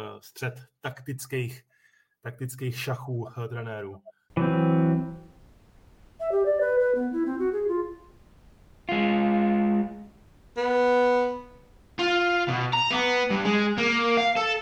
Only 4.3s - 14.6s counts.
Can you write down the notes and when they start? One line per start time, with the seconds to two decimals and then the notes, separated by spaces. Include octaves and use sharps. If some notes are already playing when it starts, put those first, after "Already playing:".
4.37 E3 F#3 C4
6.20 E5
6.32 G4
6.46 D5
6.61 B4
6.80 B4
6.95 B3
7.12 E4
7.26 C4
7.39 F#4
7.53 G#4
7.68 F4
8.89 G#3 F4
10.57 B3
11.99 F4
12.48 B2
12.73 A#5
12.91 B3
13.31 G2
13.45 G#3
13.78 A#3
14.17 F5
14.36 A4